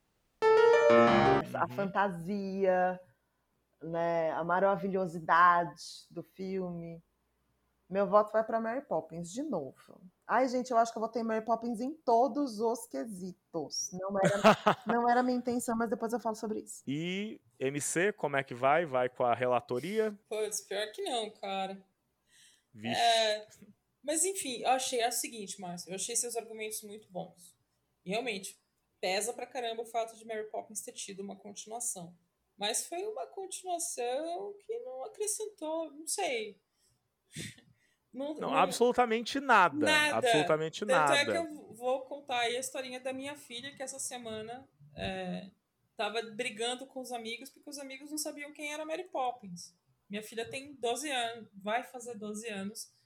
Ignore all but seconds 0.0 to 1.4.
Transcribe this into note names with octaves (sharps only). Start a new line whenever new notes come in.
A4
A#4
D5
A#2
C#2
G4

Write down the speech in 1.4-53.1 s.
Uhum. A fantasia, né? A maravilhosidade do filme. Meu voto vai para Mary Poppins de novo. Ai, gente, eu acho que eu vou ter Mary Poppins em todos os quesitos. Não era, não era minha intenção, mas depois eu falo sobre isso. E MC, como é que vai? Vai com a relatoria? Putz, pior que não, cara. Vixe. É, mas enfim, eu achei é o seguinte, Márcio. Eu achei seus argumentos muito bons. E realmente, pesa pra caramba o fato de Mary Poppins ter tido uma continuação. Mas foi uma continuação que não acrescentou, não sei. Não, não, não, absolutamente nada. nada. Absolutamente Tanto nada. é que eu vou contar aí a historinha da minha filha, que essa semana é, tava brigando com os amigos, porque os amigos não sabiam quem era Mary Poppins. Minha filha tem 12 anos, vai fazer 12 anos,